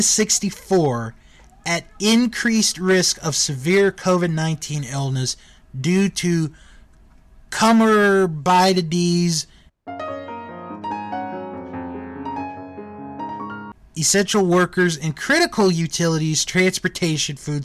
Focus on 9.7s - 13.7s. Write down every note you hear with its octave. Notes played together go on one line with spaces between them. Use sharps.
F#2 F5
D#5
F#2 C#5
A#3 A#4
F3
G#2
A#5
G#2 G#5
C#4 F#5
F#3
F2
F2
G#3
C#3
A#5
F#2 G#5
F#2
G#3
C#3
G#2 A#5
A#5
G#2 C#6
F6